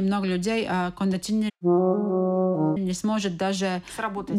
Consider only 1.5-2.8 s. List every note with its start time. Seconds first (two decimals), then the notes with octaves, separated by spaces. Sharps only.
1.62 F3
1.77 F#3
1.93 G#3
2.08 F#3
2.54 D#3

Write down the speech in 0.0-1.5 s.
много людей, а кондиционер